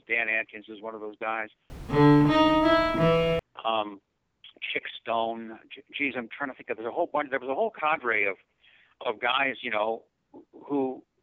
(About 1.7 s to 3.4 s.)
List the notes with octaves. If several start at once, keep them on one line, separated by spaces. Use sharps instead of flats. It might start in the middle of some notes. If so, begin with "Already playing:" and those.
D3
D#4
E4
E3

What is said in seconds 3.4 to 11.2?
Um, Chic Stone. Geez, I'm trying to think of. There's a whole bunch. There was a whole cadre of of guys, you know, who